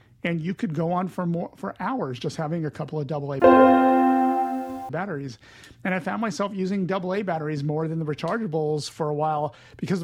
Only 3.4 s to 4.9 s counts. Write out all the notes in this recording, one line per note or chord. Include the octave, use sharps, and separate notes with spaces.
C4 F4 C5